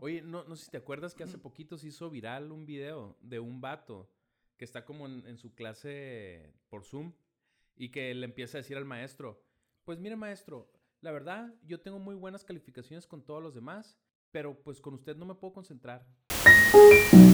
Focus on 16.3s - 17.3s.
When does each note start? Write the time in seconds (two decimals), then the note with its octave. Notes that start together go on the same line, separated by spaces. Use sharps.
16.46 A#6
16.74 G#4
16.91 D7
17.13 B1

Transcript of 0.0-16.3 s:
Oye, no, no sé si te acuerdas que hace poquito se hizo viral un video de un vato que está como en, en su clase por Zoom y que le empieza a decir al maestro, pues mire maestro, la verdad yo tengo muy buenas calificaciones con todos los demás, pero pues con usted no me puedo concentrar